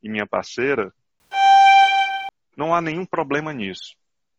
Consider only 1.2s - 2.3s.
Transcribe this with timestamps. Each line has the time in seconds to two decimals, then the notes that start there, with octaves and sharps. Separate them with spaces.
1.35 G5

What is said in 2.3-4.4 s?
não há nenhum problema nisso.